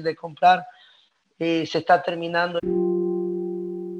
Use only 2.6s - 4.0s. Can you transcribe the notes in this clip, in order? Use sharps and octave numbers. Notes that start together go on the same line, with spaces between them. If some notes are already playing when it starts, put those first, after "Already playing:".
F#3 F4 G4